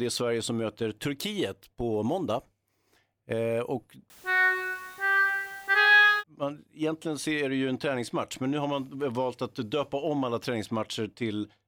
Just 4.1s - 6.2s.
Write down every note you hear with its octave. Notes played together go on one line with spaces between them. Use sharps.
F#4
G4
G4
G#4